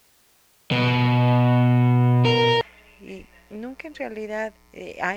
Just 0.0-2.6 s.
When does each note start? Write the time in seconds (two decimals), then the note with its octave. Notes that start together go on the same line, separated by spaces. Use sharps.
0.71 B2
2.25 A#4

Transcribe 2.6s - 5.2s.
Y nunca en realidad eh, ha